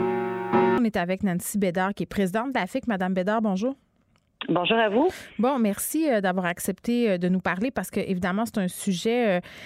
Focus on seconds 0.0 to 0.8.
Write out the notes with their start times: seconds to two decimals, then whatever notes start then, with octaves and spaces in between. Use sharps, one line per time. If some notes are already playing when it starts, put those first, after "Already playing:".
Already playing: A#2 F#3
0.53 A#2 F#3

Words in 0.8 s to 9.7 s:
On est avec Nancy Bédard, qui est présidente de la FIC. Madame Bédard, bonjour. Bonjour à vous. Bon, merci euh, d'avoir accepté euh, de nous parler parce que évidemment c'est un sujet.